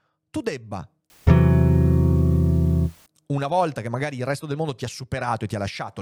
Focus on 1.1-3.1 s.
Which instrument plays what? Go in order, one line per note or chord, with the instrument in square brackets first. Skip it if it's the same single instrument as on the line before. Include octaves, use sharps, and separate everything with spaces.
[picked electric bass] E2 C3 E3 F#3